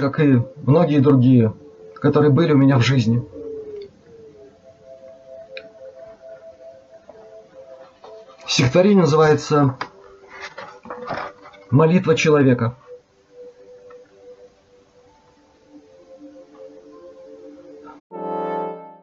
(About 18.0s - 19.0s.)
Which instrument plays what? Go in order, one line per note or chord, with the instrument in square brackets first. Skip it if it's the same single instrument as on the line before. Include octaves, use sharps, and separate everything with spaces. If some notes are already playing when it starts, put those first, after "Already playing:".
[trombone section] F3 G3 C#4 D#4 A4